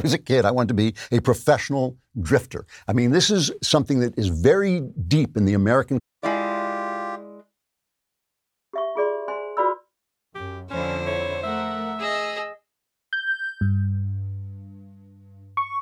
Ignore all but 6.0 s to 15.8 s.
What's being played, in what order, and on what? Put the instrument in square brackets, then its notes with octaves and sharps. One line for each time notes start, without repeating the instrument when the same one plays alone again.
[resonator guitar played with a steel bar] G#3 E4 D5 [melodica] F4 G4
[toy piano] G4 E5 C#6
F4 G#4 D5 C6
C5 G#5 C6
F4 F#4 B4 D5 B5 E6
[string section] F#2 [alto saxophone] G4
[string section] F2 D3 E4 [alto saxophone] C#4 [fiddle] C5
[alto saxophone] C#5
[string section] A3 A#4 F#5 [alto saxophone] E5
[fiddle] G#4 D#5 [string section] E6
[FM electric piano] G6
G2
C#6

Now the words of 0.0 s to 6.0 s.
was a kid, I wanted to be a professional drifter. I mean, this is something that is very deep in the American